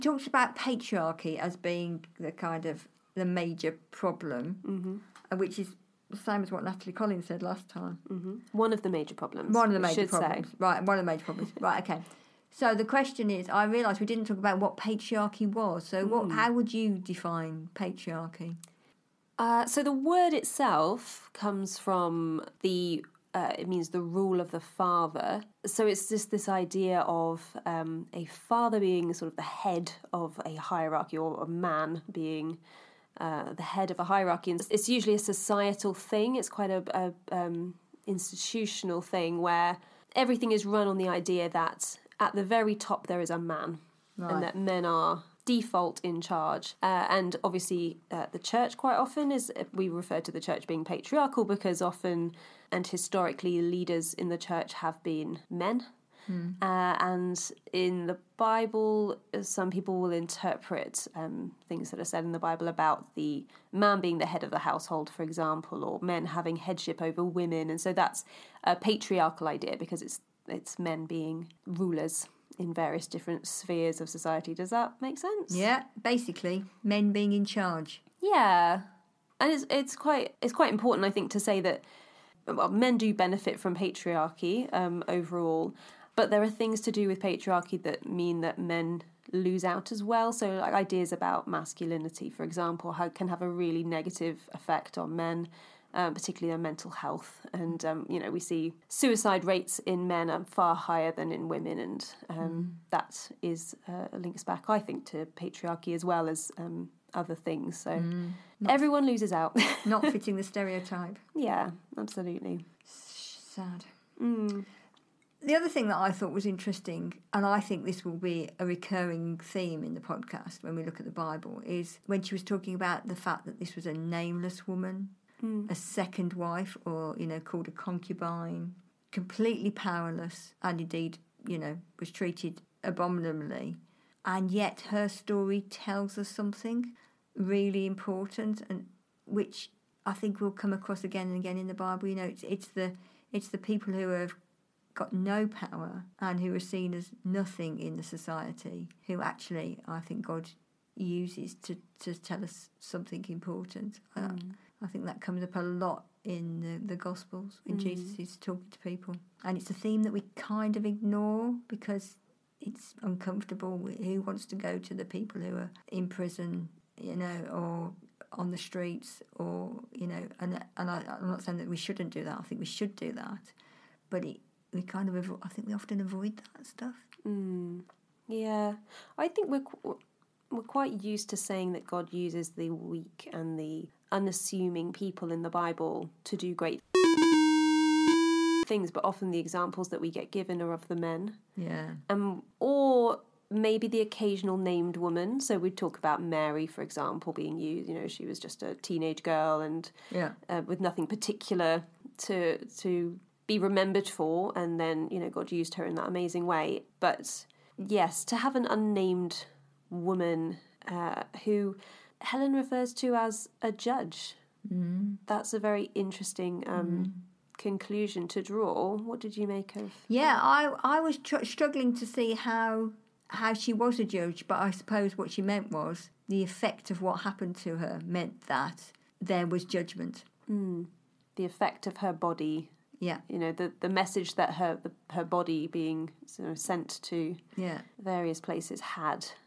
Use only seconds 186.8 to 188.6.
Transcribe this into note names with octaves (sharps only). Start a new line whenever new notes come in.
F#4
E4
D#4
E4
D#4
E4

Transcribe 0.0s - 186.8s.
talks about patriarchy as being the kind of the major problem, mm-hmm. which is the same as what Natalie Collins said last time. One of the major problems. One of the major should say. problems. Right, one of the major problems. right, okay. So the question is, I realised we didn't talk about what patriarchy was. So what? How would you define patriarchy? Uh, so the word itself comes from the. Uh, it means the rule of the father. So it's just this idea of um, a father being sort of the head of a hierarchy, or a man being uh, the head of a hierarchy. And it's usually a societal thing. It's quite a, a um, institutional thing where everything is run on the idea that at the very top there is a man, Right. and that men are default in charge. Uh, and obviously, uh, the church quite often is we refer to the church being patriarchal because often and historically leaders in the church have been men. Uh, and in the Bible, some people will interpret um, things that are said in the Bible about the man being the head of the household, for example, or men having headship over women. And so that's a patriarchal idea because it's it's men being rulers in various different spheres of society. Does that make sense? Yeah, basically, men being in charge. Yeah, and it's it's quite it's quite important, I think, to say that well, men do benefit from patriarchy um, overall, but there are things to do with patriarchy that mean that men lose out as well. So, like ideas about masculinity, for example, how, can have a really negative effect on men. Um, particularly their mental health, and um, you know we see suicide rates in men are far higher than in women, and um, that is uh, links back, I think, to patriarchy as well as um, other things. So everyone loses out. Not fitting the stereotype. yeah, absolutely. Sad. The other thing that I thought was interesting, and I think this will be a recurring theme in the podcast when we look at the Bible, is when she was talking about the fact that this was a nameless woman, hmm. a second wife, or, you know, called a concubine, completely powerless, and indeed, you know, was treated abominably. And yet her story tells us something really important and which I think will come across again and again in the Bible. You know, it's, it's the it's the people who have got no power and who are seen as nothing in the society who actually I think God uses to, to tell us something important. I, I think that comes up a lot in the, the Gospels when hmm. Jesus is talking to people. And it's a theme that we kind of ignore because it's uncomfortable. Who wants to go to the people who are in prison, you know, or on the streets, or you know, and and I, I'm not saying that we shouldn't do that. I think we should do that, but it, we kind of avo- I think we often avoid that stuff. Yeah, I think we're qu- we're quite used to saying that God uses the weak and the unassuming people in the Bible to do great